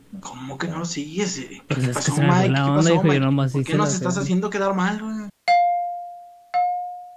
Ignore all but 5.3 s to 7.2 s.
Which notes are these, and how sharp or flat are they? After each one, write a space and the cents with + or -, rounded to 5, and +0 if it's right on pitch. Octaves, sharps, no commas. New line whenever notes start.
F5 +10
F5 +40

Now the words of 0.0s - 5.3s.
¿Cómo que no sigues? ¿Qué pasó, Mike? ¿Qué pasó, Mike? ¿Por qué nos estás haciendo quedar mal, güey?